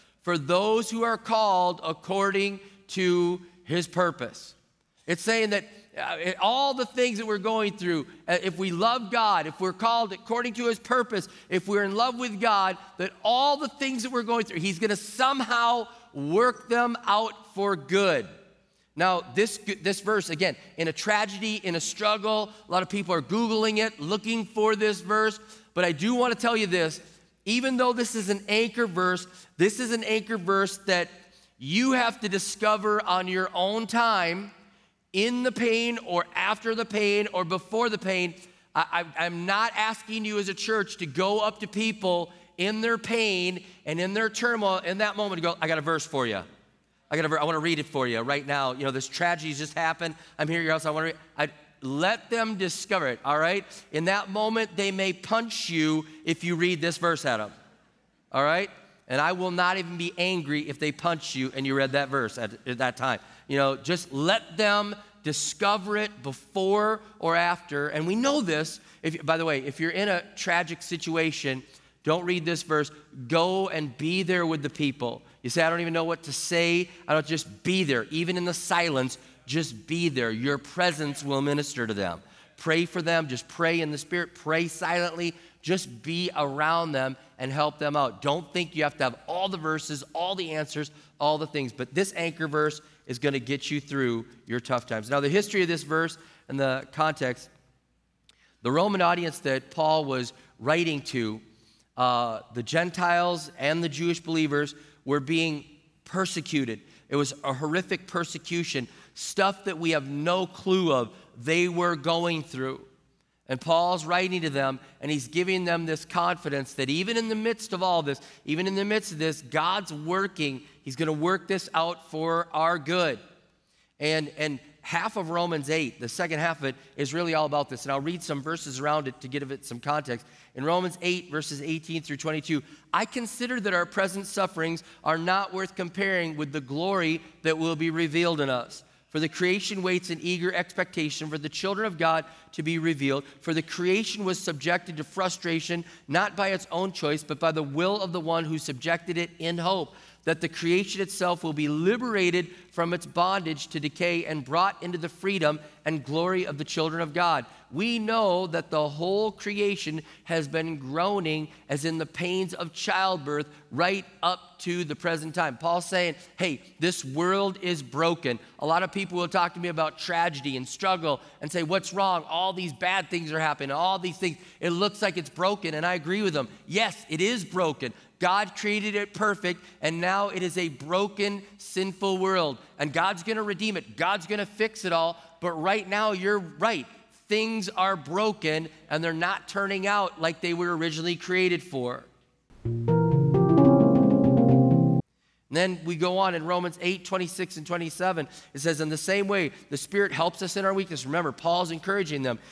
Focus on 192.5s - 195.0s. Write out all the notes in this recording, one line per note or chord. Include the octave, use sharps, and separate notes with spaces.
A#2
E3 A#4
C#3
F3 G4
E4
C#3 C#4
C4
G#3 A#3
C4
G#3
C#4
C3 C4
A#3
C3 C4
E3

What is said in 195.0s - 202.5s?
And then we go on in Romans 8, 26 and 27. It says, In the same way, the Spirit helps us in our weakness. Remember, Paul's encouraging them.